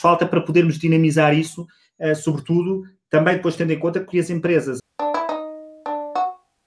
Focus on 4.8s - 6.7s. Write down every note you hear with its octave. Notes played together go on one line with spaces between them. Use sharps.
D4
E4
D#4
D4
F#4